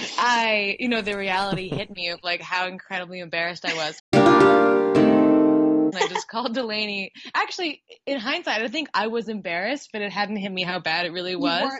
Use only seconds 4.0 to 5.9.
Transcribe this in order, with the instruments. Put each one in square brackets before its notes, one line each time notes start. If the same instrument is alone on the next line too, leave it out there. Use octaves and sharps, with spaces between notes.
[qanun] G3 A#3 D4 G4
F4
G4
D#3 A3 C4